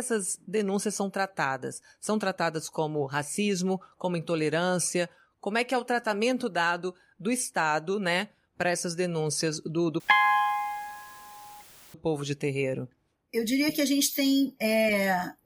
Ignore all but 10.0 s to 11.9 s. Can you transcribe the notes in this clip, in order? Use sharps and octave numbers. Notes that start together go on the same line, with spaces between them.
G#5 C6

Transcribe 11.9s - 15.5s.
povo de terreiro? Eu diria que a gente tem, é,